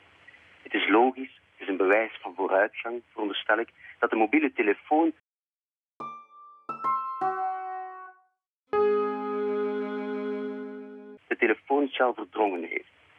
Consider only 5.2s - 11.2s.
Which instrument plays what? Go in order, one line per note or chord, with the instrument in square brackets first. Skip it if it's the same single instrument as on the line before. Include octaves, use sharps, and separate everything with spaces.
[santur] D6
E6
C6
F#4
[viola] G#3 C4 [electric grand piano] G#4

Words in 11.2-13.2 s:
de telefooncel verdrongen heeft.